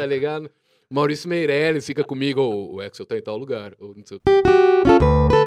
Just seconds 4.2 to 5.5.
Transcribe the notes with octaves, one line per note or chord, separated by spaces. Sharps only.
G4
F#4 G4
C#4 F4 A4
D2 B4
A4 B4